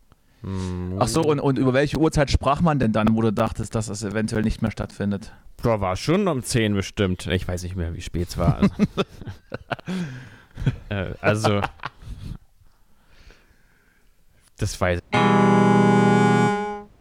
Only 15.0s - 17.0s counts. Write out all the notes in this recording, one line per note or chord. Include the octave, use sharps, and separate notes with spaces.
B2 E3 G3 G#3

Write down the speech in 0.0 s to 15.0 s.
Hm, Ach so, und, und über welche Uhrzeit sprach man denn dann, wo du dachtest, dass das eventuell nicht mehr stattfindet? Da war schon um 10 bestimmt. Ich weiß nicht mehr, wie spät es war. Also, äh, also das weiß